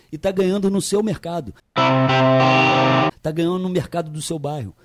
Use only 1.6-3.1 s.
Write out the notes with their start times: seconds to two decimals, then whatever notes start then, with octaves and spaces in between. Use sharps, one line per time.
1.77 C3 E4
2.09 C3 G4
2.40 D#3 G4
2.72 C3